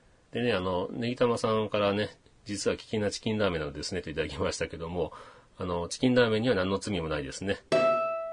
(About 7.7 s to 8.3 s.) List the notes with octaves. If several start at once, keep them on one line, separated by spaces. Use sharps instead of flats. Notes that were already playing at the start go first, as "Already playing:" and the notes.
E5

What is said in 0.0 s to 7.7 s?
でね、あの、ネギタマさんからね、実は危険なチキンラーメンなのですね、といただきましたけども、あの、チキンラーメンには何の罪もないですね。